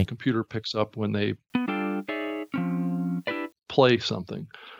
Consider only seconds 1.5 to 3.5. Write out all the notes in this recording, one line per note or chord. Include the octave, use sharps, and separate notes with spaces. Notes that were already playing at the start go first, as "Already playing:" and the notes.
B3
G3 D4 F4 A4 D5 G5
D#4 G#4 C#5 D5 E5
F3 C4 C#4
D4 E4 F#4 G4 B4 D5